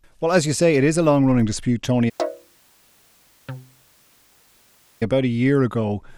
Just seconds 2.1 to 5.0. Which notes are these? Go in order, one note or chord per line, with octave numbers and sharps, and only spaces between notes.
D#4 F4 B4 C#5 D#5 E5
C3